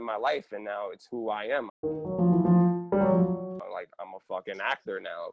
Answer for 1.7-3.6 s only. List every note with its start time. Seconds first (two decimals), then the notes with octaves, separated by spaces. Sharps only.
1.83 D#3
2.05 F#3
2.18 F3
2.32 E3
2.45 F3
2.92 G3
3.01 F#3
3.10 F3
3.18 F#3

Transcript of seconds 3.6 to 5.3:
I'm like, I'm a fucking actor now.